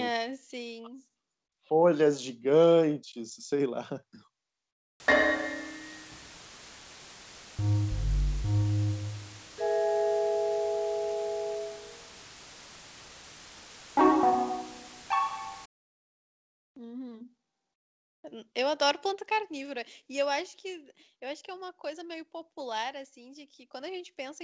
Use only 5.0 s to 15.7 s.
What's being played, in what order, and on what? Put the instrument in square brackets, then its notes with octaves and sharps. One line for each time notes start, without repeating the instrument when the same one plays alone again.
[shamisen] C#4 D#4 D5 [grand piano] A6 A#6 C7
[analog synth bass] G#2
G1
G#2
[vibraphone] G#4 A#4 E5 G#5
[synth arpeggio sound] C#4 D#4 F#4
B3
G5 A5 C#6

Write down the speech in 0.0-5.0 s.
É, sim. Folhas gigantes, sei lá.